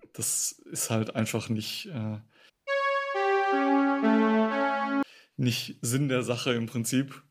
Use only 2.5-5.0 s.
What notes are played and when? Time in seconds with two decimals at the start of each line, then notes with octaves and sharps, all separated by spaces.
2.67 C#5
3.14 G4
3.52 C#4
4.02 A3
4.50 C#4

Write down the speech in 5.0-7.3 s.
nicht Sinn der Sache im Prinzip.